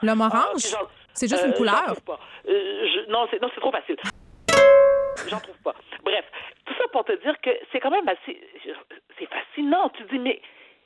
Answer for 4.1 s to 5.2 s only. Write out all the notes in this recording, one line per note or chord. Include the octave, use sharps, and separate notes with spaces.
C5 C#5 E5